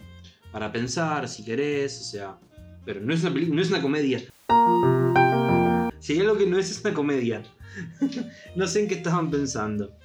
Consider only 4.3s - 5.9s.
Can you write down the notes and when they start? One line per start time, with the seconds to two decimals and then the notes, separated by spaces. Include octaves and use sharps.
4.49 A#3 A#5
4.66 F3
4.83 C3
4.99 F3
5.16 C3 G5
5.32 A#3
5.49 F2
5.65 A#3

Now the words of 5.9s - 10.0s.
Si hay algo que no es, es una comedia. no sé en qué estaban pensando.